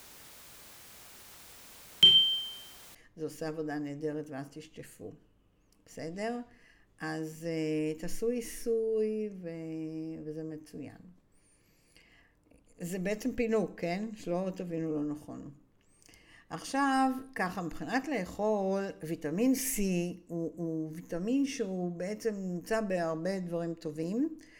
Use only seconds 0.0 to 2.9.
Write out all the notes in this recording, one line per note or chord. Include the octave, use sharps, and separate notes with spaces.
G7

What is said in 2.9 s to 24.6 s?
זה עושה עבודה נהדרת ואז תשטפו. בסדר? אז uh, תעשו עיסוי ו... וזה מצוין. זה בעצם פינוק, כן? שלא תבינו לא נכון. עכשיו, ככה, מבחינת לאכול, ויטמין C הוא, הוא ויטמין שהוא בעצם נמצא בהרבה דברים טובים,